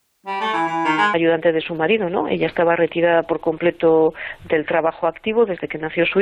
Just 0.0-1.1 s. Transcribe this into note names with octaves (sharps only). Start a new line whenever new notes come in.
G3
A3
E3
E3
D#3
G#3